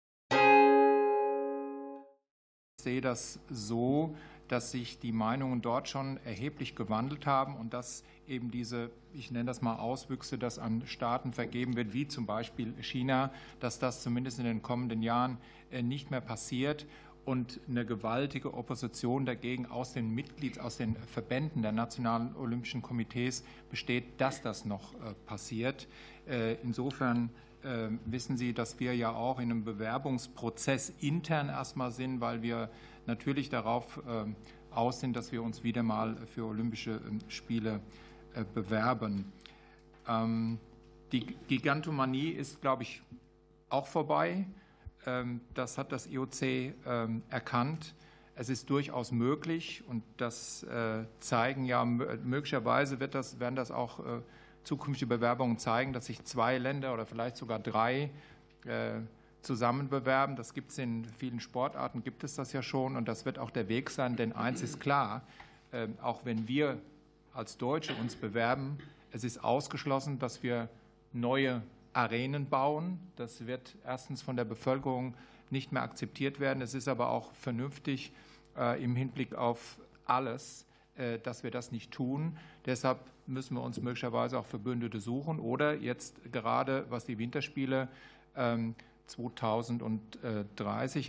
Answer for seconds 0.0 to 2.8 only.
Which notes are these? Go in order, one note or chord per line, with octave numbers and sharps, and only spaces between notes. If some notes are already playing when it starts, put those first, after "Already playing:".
C#4 G#4 C5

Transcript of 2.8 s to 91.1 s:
sehe das so, dass sich die Meinungen dort schon erheblich gewandelt haben und dass eben diese, ich nenne das mal Auswüchse, das an Staaten vergeben wird, wie zum Beispiel China, dass das zumindest in den kommenden Jahren äh, nicht mehr passiert und eine gewaltige Opposition dagegen aus den Mitglieds, aus den Verbänden der nationalen Olympischen Komitees besteht, dass das noch äh, passiert. Äh, insofern wissen Sie, dass wir ja auch in einem Bewerbungsprozess intern erstmal sind, weil wir natürlich darauf aus sind, dass wir uns wieder mal für Olympische ähm, Spiele bewerben. Ähm, die Gigantomanie ist, glaube ich, auch vorbei. Ähm, das hat das IOC ähm, erkannt. Es ist durchaus möglich und das äh, zeigen ja möglicherweise wird das, werden das auch äh, zukünftige Bewerbungen zeigen, dass sich zwei Länder oder vielleicht sogar drei äh, zusammen bewerben. Das gibt es in vielen Sportarten, gibt es das ja schon und das wird auch der Weg sein, denn eins ist klar, ähm, auch wenn wir als Deutsche uns bewerben, es ist ausgeschlossen, dass wir neue Arenen bauen. Das wird erstens von der Bevölkerung nicht mehr akzeptiert werden. Es ist aber auch vernünftig äh, im Hinblick auf alles, äh, dass wir das nicht tun. Deshalb müssen wir uns möglicherweise auch Verbündete suchen oder jetzt gerade, was die Winterspiele 2030